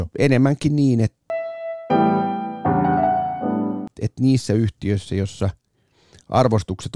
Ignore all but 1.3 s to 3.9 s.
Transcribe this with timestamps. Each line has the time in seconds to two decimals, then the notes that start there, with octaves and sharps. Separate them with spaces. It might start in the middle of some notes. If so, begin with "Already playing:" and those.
Already playing: E5
1.90 A2 E3 G3 B3 G5
2.65 E2 C#3 G3 D4 F#5
2.84 F#5
2.97 E5
3.03 F#5
3.41 A2 G3 B3 D4